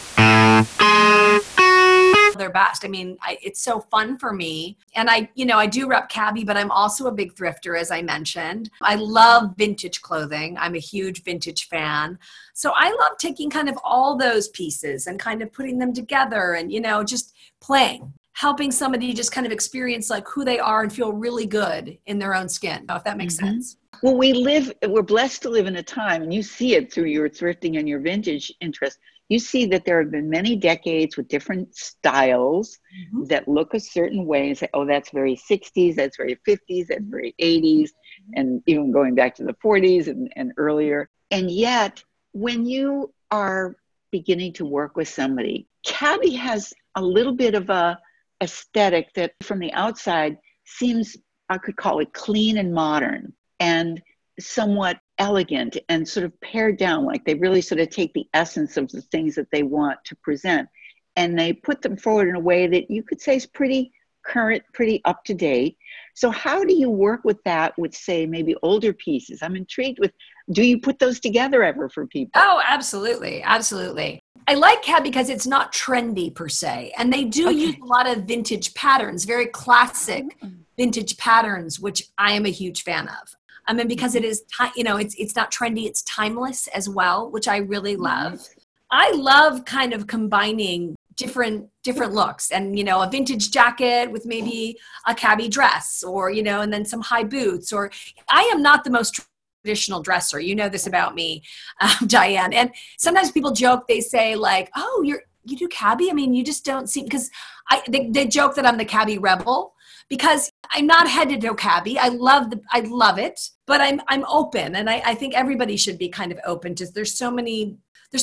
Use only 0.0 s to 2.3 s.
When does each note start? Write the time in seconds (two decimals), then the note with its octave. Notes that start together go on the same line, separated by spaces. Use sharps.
0.19 A2
0.81 G#4 C6
1.59 F#4
2.14 G#4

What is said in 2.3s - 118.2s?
their best. I mean I, it's so fun for me. And i you know i do rep cabi but i'm also a big thrifter as i mentioned. I love vintage clothing. I'm a huge vintage fan. So i love taking kind of all those pieces and kind of putting them together and you know just playing helping somebody just kind of experience like who they are and feel really good in their own skin if that makes mm-hmm. sense well we live we're blessed to live in a time and you see it through your thrifting and your vintage interest you see that there have been many decades with different styles mm-hmm. that look a certain way and say oh that's very 60s that's very 50s that's very 80s and even going back to the 40s and, and earlier and yet when you are beginning to work with somebody cabi has a little bit of a aesthetic that from the outside seems, I could call it clean and modern and somewhat elegant and sort of pared down. Like they really sort of take the essence of the things that they want to present and they put them forward in a way that you could say is pretty current, pretty up to date. So, how do you work with that with, say, maybe older pieces? I'm intrigued with do you put those together ever for people? Oh, absolutely. Absolutely. I like Cab because it's not trendy per se, and they do okay. use a lot of vintage patterns, very classic mm-hmm. vintage patterns, which I am a huge fan of. I mean, because it is, you know, it's it's not trendy, it's timeless as well, which I really love. I love kind of combining different different looks and you know a vintage jacket with maybe a cabi dress or you know and then some high boots or i am not the most traditional dresser. You know this about me, um, Diane. And sometimes people joke, they say, like, oh, you're, you do cabi? I mean, you just don't seem, because I, they, they joke that I'm the cabi rebel because I'm not headed to cabi. I love the, I love it, but I'm, I'm open. And I, I think everybody should be kind of open to, there's so many, there's